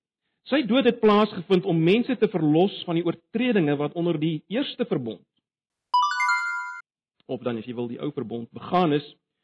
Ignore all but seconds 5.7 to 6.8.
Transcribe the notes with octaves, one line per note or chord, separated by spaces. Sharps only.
B5
D6
F#6
C7
F6